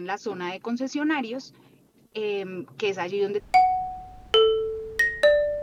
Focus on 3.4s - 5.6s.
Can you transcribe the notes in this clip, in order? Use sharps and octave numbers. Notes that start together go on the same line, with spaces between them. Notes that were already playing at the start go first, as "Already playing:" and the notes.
F#5
A4
A#6
D5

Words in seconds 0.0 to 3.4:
en la zona de concesionarios, em, que es allí donde